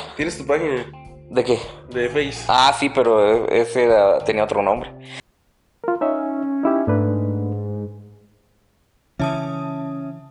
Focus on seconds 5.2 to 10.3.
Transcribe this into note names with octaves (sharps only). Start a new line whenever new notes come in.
F4 A#4
C#4 D#4 C#5 E5
D#4 E4 G4
G#2 A3 D4 B4
C#3 E3 C#4 E5 A5 D#6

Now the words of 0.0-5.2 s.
Tienes tu página ¿De qué? de Face. Ah, sí, pero ese era- tenía otro nombre.